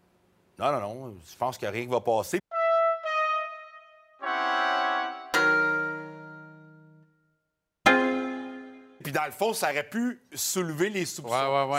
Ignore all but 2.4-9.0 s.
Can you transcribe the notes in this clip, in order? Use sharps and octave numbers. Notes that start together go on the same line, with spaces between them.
E5
D#5
C4 C#4 E4 G4 C#5 F#5
D#3 F#3 A#4
C4 F4 G#4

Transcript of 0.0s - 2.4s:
Non, non, non, je pense qu'il n'y a rien qui va passer.